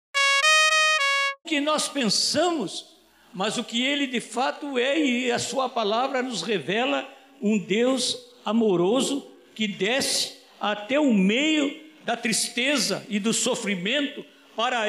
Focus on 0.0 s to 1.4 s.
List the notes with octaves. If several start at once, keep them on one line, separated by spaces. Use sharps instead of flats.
C#5
D#5
D#5
C#5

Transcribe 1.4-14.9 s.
que nós pensamos, mas o que ele de fato é, e a sua palavra nos revela um Deus amoroso que desce até o meio da tristeza e do sofrimento para